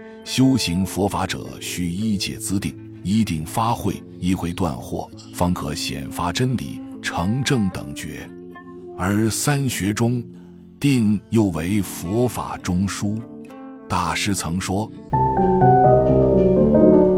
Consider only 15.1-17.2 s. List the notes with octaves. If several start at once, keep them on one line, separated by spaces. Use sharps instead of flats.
C2 A5
F#3 G5
C3 F#5
C2 D#5
C2
D5
F#3
D2 C5
D#4
F#3
D4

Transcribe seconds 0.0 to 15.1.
修行佛法者，须依戒资定，依定发慧，依慧断惑，方可显发真理，成正等觉。而三学中，定又为佛法中枢。大师曾说。